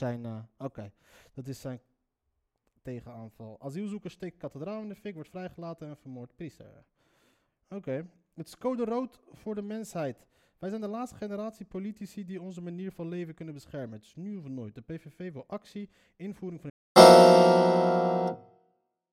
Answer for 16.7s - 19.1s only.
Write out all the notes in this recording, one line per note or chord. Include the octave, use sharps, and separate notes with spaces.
F3 F#3 A#3 B3 D#4 E4